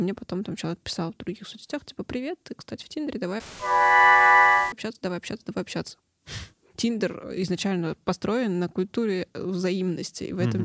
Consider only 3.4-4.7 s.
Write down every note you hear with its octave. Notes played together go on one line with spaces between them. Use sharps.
F#4 B4 D5 G#5 B5